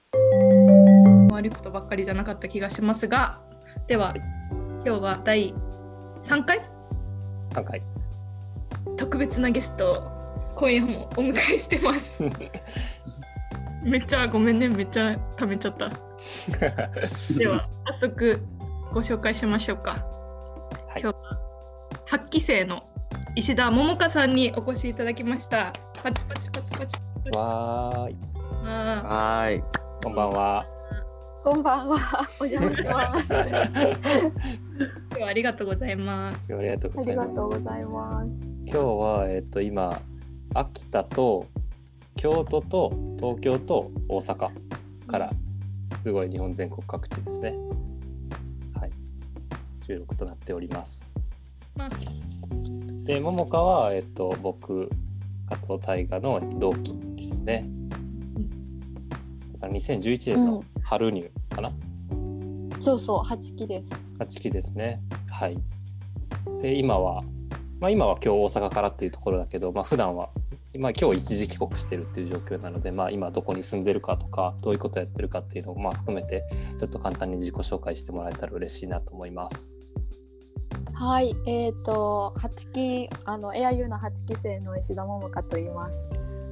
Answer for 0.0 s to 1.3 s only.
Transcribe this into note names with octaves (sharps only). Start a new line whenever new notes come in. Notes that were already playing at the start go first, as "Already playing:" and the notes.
A2 C5
G3
C5
G3
G3 D5
G3
A2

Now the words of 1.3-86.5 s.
悪いことばっかりじゃなかった気がしますが、では、今日は第 3回？3回。特別なゲストを今夜もお迎えしてます。めっちゃごめんね、めっちゃためちゃった。では、早速ご紹介しましょうか。はい今日は 8期生の 石田桃香さんにお越しいただきました。パチパチパチパチパチ。わーい。あはーい。こんばんは。こんばんは。お邪魔します。今日はありがとうございます。ありがとうござりいます。がとうございます。今日は、えっと、今、秋田と京都と東京と大阪から、すごい日本全国各地ですね。はい。収録となっております。まあ、で、桃香は、えっと、僕、加藤大河の、えっと、同期ですね。だから2011年の春入かな、そうそう、八期です。8期ですね。はい。で、今は、まあ今は今日大阪からっていうところだけど、まあ普段は、まあ今日一時帰国してるっていう状況なので、まあ今どこに住んでるかとか、どういうことやってるかっていうのをまあ含めて、ちょっと簡単に自己紹介してもらえたら嬉しいなと思います。はい、えっ、と、八期、あの、AIU の八期生の石田桃香と言います。